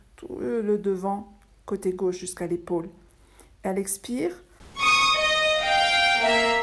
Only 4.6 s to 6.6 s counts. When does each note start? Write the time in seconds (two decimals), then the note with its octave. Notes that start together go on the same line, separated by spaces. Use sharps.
4.79 C#6 D#6
5.15 D#5
5.62 F5 G5
6.20 A#3 E5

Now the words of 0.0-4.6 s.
tout le devant, côté gauche jusqu'à l'épaule. À l'expire,